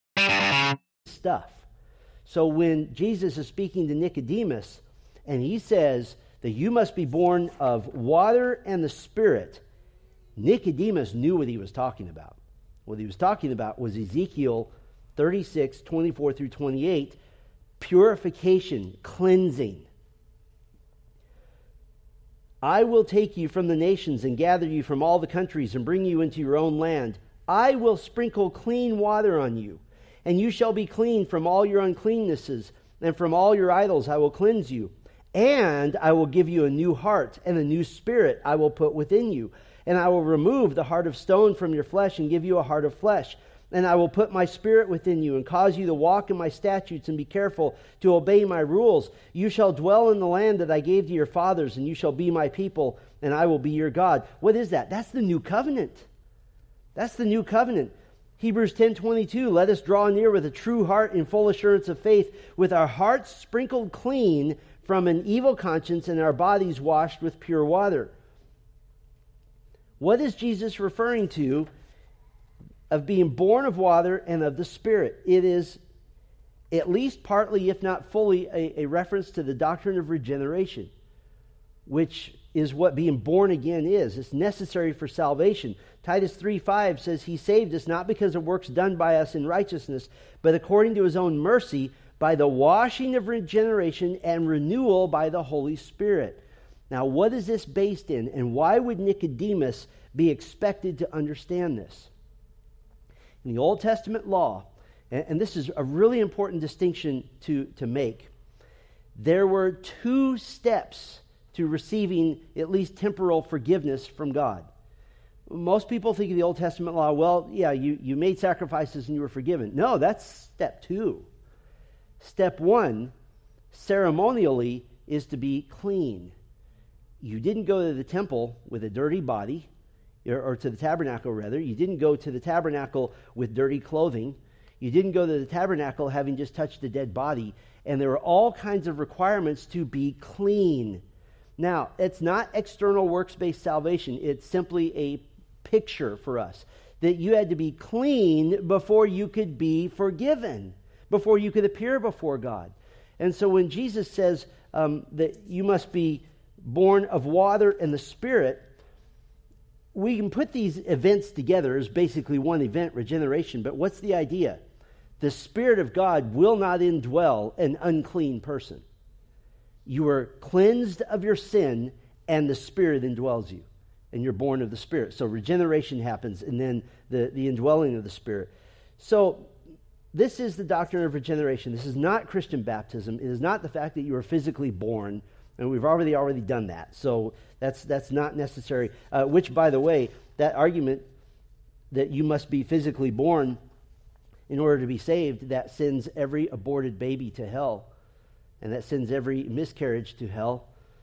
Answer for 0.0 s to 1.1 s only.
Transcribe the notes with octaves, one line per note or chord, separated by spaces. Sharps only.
G3
G2
G2
C#3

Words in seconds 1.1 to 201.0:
stuff. So when Jesus is speaking to Nicodemus, and he says that you must be born of water and the Spirit, Nicodemus knew what he was talking about. What he was talking about was Ezekiel 36, 24 through 28, purification, cleansing. I will take you from the nations and gather you from all the countries and bring you into your own land. I will sprinkle clean water on you, and you shall be clean from all your uncleannesses, and from all your idols I will cleanse you. And I will give you a new heart, and a new spirit I will put within you. And I will remove the heart of stone from your flesh and give you a heart of flesh and I will put my spirit within you and cause you to walk in my statutes and be careful to obey my rules. You shall dwell in the land that I gave to your fathers, and you shall be my people, and I will be your God. What is that? That's the new covenant. That's the new covenant. Hebrews 10:22 Let us draw near with a true heart in full assurance of faith with our hearts sprinkled clean from an evil conscience and our bodies washed with pure water. What is Jesus referring to of being born of water and of the Spirit. It is at least partly, if not fully, a, a, reference to the doctrine of regeneration, which is what being born again is. It's necessary for salvation. Titus 3 5 says, He saved us not because of works done by us in righteousness, but according to His own mercy, by the washing of regeneration and renewal by the Holy Spirit. Now, what is this based in, and why would Nicodemus be expected to understand this? in the Old Testament law, and, this is a really important distinction to, to make, there were two steps to receiving at least temporal forgiveness from God. Most people think of the Old Testament law, well, yeah, you, you made sacrifices and you were forgiven. No, that's step two. Step one, ceremonially, is to be clean. You didn't go to the temple with a dirty body or to the tabernacle rather. You didn't go to the tabernacle with dirty clothing. You didn't go to the tabernacle having just touched a dead body. And there were all kinds of requirements to be clean. Now, it's not external works based salvation, it's simply a picture for us that you had to be clean before you could be forgiven, before you could appear before God. And so when Jesus says um, that you must be born of water and the Spirit, we can put these events together as basically one event, regeneration, but what's the idea? The Spirit of God will not indwell an unclean person. You are cleansed of your sin, and the Spirit indwells you, and you're born of the Spirit. So regeneration happens, and then the, the indwelling of the Spirit. So this is the doctrine of regeneration. This is not Christian baptism. It is not the fact that you are physically born and we've already already done that. So that's that's not necessary. Uh, which, by the way, that argument that you must be physically born in order to be saved that sends every aborted baby to hell, and that sends every miscarriage to hell.